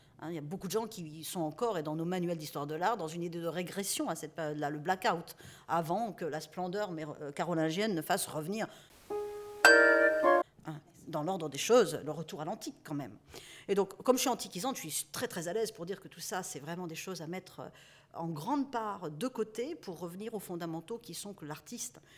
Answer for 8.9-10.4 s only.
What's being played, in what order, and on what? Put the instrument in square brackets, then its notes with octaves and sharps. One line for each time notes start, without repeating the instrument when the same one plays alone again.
[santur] G#4
[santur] D#4 [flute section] E4 A#4 D5 [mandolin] G6
[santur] D4 F4 C#6 [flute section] C#5 C6